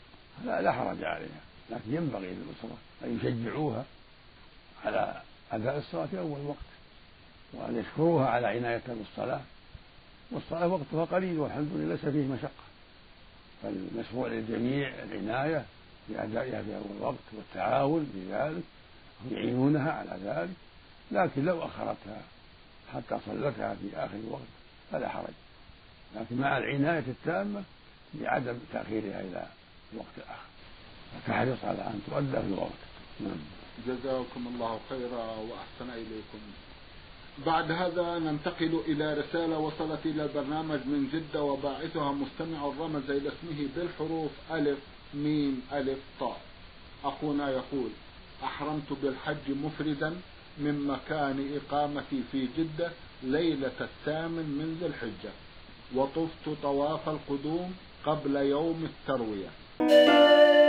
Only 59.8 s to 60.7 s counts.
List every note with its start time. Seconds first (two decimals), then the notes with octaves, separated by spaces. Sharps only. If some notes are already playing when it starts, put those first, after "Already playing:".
Already playing: B3 D#4
59.89 D5
60.07 D4 F4